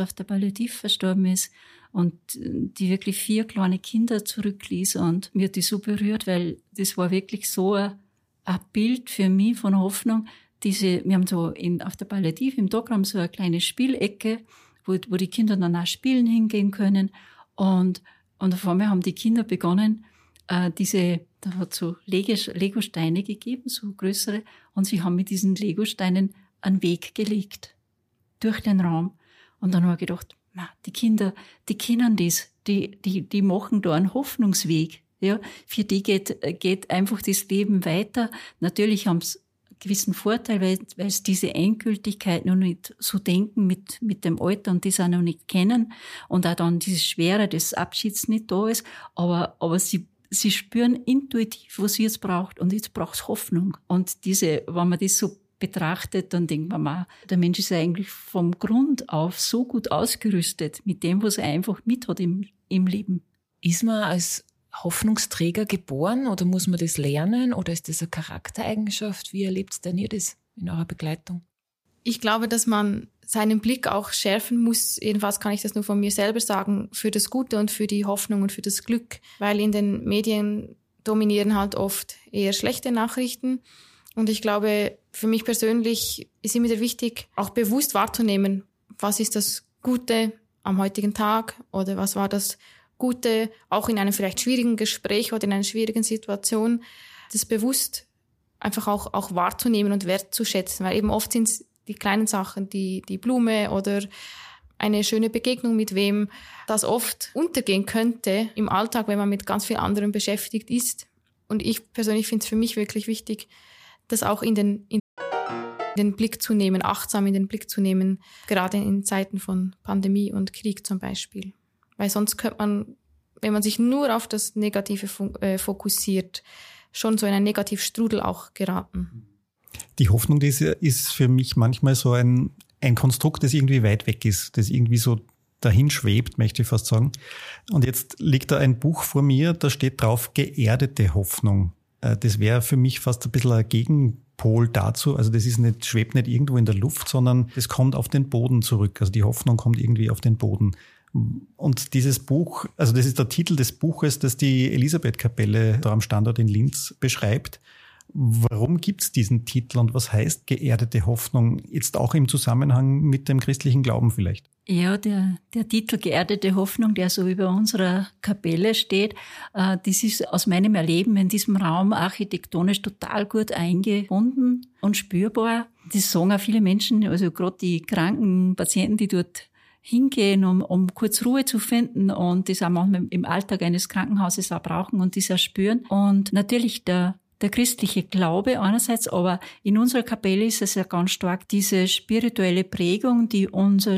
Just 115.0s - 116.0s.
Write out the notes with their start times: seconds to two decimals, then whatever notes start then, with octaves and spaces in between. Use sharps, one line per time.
115.18 B4 C#5
115.31 G4 A#4 D#5 F#5 G5
115.46 A#2 E6
115.62 A#4
115.79 A4 E5 F5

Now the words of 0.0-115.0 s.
auf der Palliativ verstorben ist und die wirklich vier kleine Kinder zurückließ. Und mir hat die so berührt, weil das war wirklich so ein, Bild für mich von Hoffnung, diese, wir haben so in, auf der Palliativ im Dogramm so eine kleine Spielecke, wo, wo die Kinder dann auch spielen hingehen können. Und, und auf einmal haben die Kinder begonnen, äh, diese, da hat so Lego-Steine gegeben, so größere, und sie haben mit diesen Lego-Steinen einen Weg gelegt. Durch den Raum. Und dann habe ich gedacht, na, die Kinder, die kennen das, die, die, die machen da einen Hoffnungsweg. Ja, für die geht, geht einfach das Leben weiter. Natürlich haben sie gewissen Vorteil, weil, weil es diese Endgültigkeit noch nicht so denken mit, mit dem Alter und das auch noch nicht kennen und auch dann diese Schwere des Abschieds nicht da ist, aber, aber sie, sie spüren intuitiv, was sie jetzt braucht und jetzt braucht es Hoffnung. Und diese, wenn man das so betrachtet, dann denkt man mal, der Mensch ist eigentlich vom Grund auf so gut ausgerüstet mit dem, was er einfach mit hat im, im Leben. Ist man als Hoffnungsträger geboren oder muss man das lernen oder ist das eine Charaktereigenschaft? Wie erlebt denn ihr das in eurer Begleitung? Ich glaube, dass man seinen Blick auch schärfen muss, jedenfalls kann ich das nur von mir selber sagen, für das Gute und für die Hoffnung und für das Glück, weil in den Medien dominieren halt oft eher schlechte Nachrichten. Und ich glaube, für mich persönlich ist immer wieder wichtig, auch bewusst wahrzunehmen, was ist das Gute am heutigen Tag oder was war das Gute, auch in einem vielleicht schwierigen Gespräch oder in einer schwierigen Situation, das bewusst einfach auch, auch wahrzunehmen und wertzuschätzen, weil eben oft sind es die kleinen Sachen, die, die Blume oder eine schöne Begegnung mit wem, das oft untergehen könnte im Alltag, wenn man mit ganz viel anderem beschäftigt ist. Und ich persönlich finde es für mich wirklich wichtig, das auch in den, in